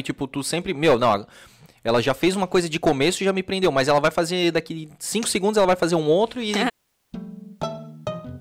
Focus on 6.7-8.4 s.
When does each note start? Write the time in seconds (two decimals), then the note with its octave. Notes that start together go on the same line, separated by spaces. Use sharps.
7.14 F3 G3 A3
7.61 D#3 A3 A#3 E5
8.07 B2 E3 F3 D#5
8.24 F2 C3 B3